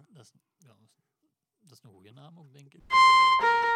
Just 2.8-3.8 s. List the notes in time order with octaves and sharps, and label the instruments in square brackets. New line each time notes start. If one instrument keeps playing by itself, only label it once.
[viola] C6
A#4